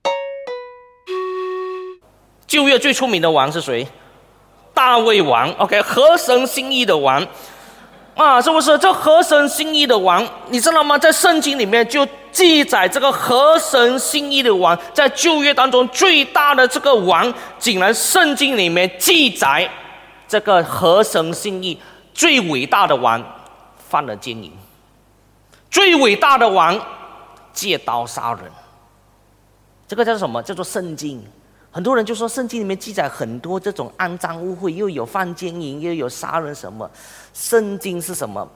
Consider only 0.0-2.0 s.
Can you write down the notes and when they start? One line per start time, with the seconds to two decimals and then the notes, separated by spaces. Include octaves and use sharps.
0.05 C#5 A#5
0.47 B4
1.08 F#4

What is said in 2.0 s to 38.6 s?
旧约最出名的王是谁？大卫王，OK，合神心意的王，啊，是不是？这合神心意的王，你知道吗？在圣经里面就记载这个合神心意的王，在旧约当中最大的这个王，竟然圣经里面记载这个合神心意最伟大的王犯了奸淫，最伟大的王。借刀杀人，这个叫什么？叫做圣经。很多人就说圣经里面记载很多这种肮脏污秽，又有犯奸淫，又有杀人什么。圣经是什么？